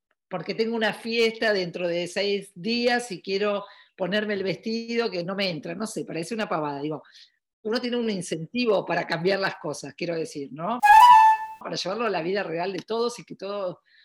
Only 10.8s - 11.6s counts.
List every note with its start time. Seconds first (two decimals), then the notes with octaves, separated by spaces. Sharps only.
10.83 G#5
10.92 A5
11.01 B5
11.09 A5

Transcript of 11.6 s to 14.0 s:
Para llevarlo a la vida real de todos y que todo,